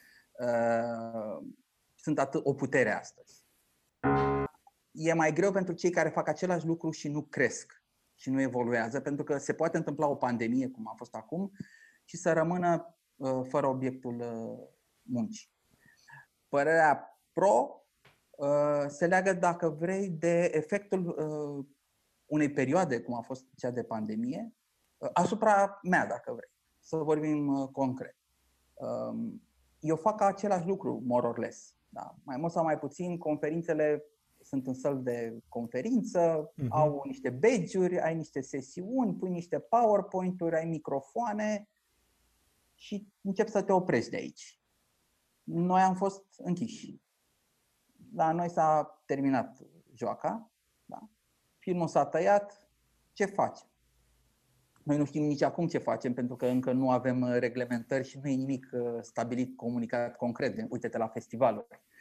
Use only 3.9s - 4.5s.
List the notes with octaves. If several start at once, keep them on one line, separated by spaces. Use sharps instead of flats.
C#2 C#3 G#3